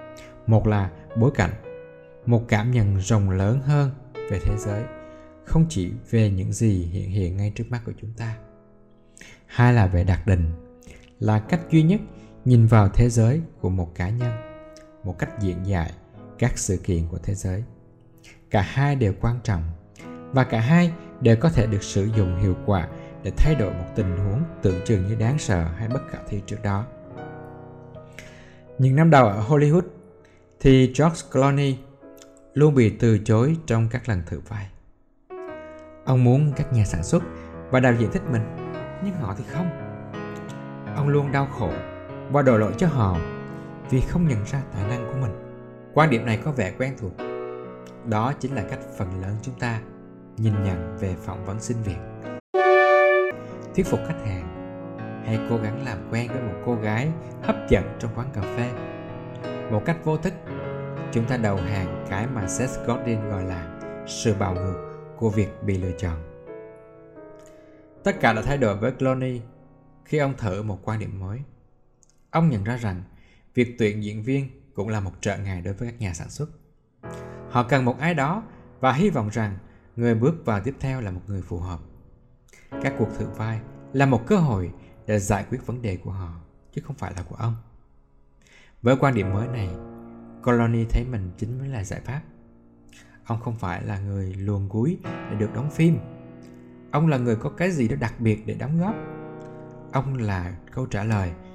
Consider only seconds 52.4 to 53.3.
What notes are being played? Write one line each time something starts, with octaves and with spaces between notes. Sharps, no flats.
F#4 D5